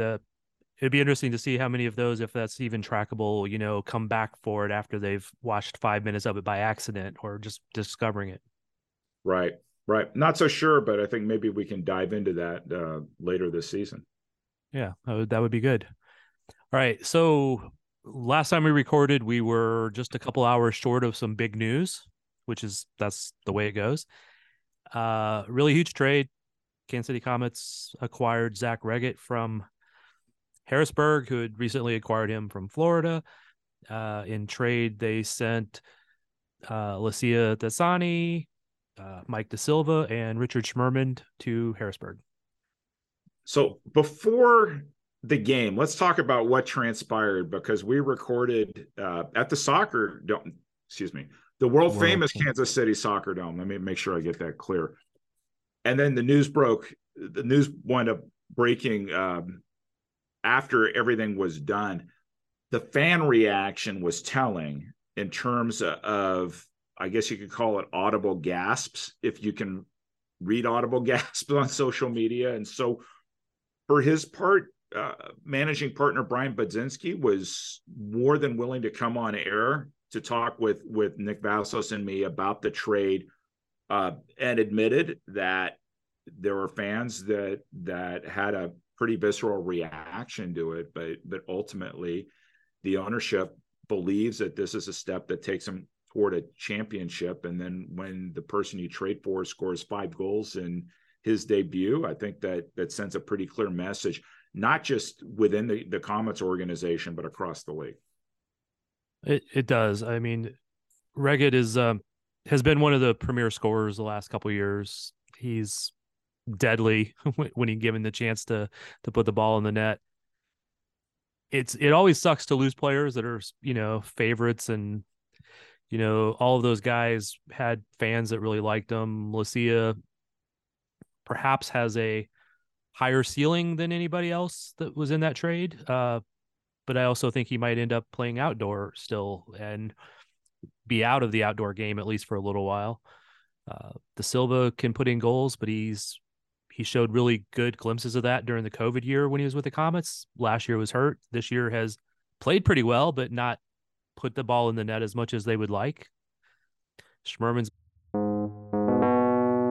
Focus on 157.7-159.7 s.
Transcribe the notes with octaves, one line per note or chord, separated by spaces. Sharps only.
G#2
G#2
B2
B2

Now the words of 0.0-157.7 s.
That it'd be interesting to see how many of those, if that's even trackable, you know, come back for it after they've watched five minutes of it by accident or just discovering it. Right, right. Not so sure, but I think maybe we can dive into that uh, later this season. Yeah, that would, that would be good. All right. So last time we recorded, we were just a couple hours short of some big news, which is that's the way it goes. Uh, really huge trade. Kansas City Comets acquired Zach Reget from Harrisburg, who had recently acquired him from Florida. Uh, in trade, they sent uh, Lesia Thetsane, uh, Mike Da Silva, and Richard Schmerman to Harrisburg. So before the game. Let's talk about what transpired because we recorded uh, at the soccer Don't Excuse me, the world, world famous Kansas City Soccer Dome. Let me make sure I get that clear. And then the news broke. The news wound up breaking um, after everything was done. The fan reaction was telling in terms of, I guess you could call it audible gasps, if you can read audible gasps on social media. And so, for his part, uh, managing partner Brian Budzinski was more than willing to come on air to talk with with Nick Vassos and me about the trade, uh, and admitted that there were fans that that had a pretty visceral reaction to it, but but ultimately, the ownership believes that this is a step that takes them toward a championship. And then when the person you trade for scores five goals in his debut, I think that that sends a pretty clear message, not just within the, the Comets organization, but across the league. It it does. I mean, Reget is um, has been one of the premier scorers the last couple years. He's deadly when he given the chance to to put the ball in the net. It's it always sucks to lose players that are you know favorites and you know all of those guys had fans that really liked them. Lesia perhaps has a higher ceiling than anybody else that was in that trade. Uh, but I also think he might end up playing outdoor still and be out of the outdoor game at least for a little while. Uh, Silva can put in goals, but he's he showed really good glimpses of that during the COVID year when he was with the Comets. Last year was hurt. This year has played pretty well, but not put the ball in the net as much as they would like. Schmerman's